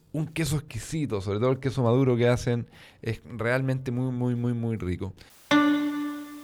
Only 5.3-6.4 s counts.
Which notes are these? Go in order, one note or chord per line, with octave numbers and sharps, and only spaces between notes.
D4